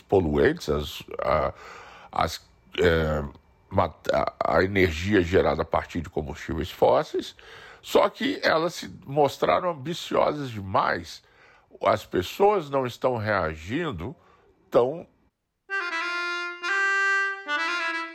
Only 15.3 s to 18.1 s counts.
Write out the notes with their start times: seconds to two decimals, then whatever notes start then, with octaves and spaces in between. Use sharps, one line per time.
15.70 G4
15.81 F4
15.91 E4
16.01 F4
16.62 F4
16.70 G4
17.47 D4
17.57 E4
17.68 F4
17.80 E4
17.92 E4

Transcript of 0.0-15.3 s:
poluentes, as, a, as, é, a, energia gerada a partir de combustíveis fósseis só que elas se mostraram ambiciosas demais. As pessoas não estão reagindo tão